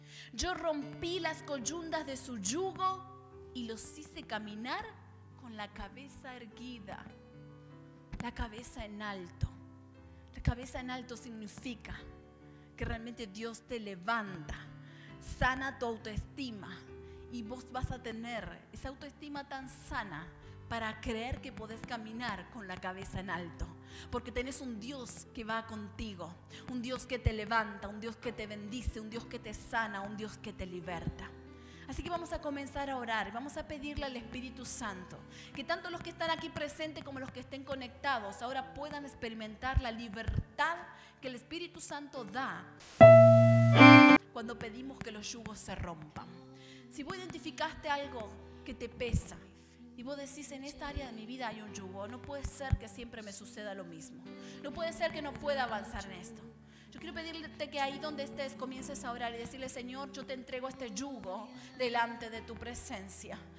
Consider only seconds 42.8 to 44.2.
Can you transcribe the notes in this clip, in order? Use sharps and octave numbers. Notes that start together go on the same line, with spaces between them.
A#2 A#3 E5
C4 D4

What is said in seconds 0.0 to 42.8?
Yo rompí las coyundas de su yugo y los hice caminar con la cabeza erguida la cabeza en alto. La cabeza en alto significa que realmente Dios te levanta, sana tu autoestima y vos vas a tener esa autoestima tan sana para creer que podés caminar con la cabeza en alto. Porque tenés un Dios que va contigo, un Dios que te levanta, un Dios que te bendice, un Dios que te sana, un Dios que te liberta. Así que vamos a comenzar a orar, vamos a pedirle al Espíritu Santo que tanto los que están aquí presentes como los que estén conectados ahora puedan experimentar la libertad que el Espíritu Santo da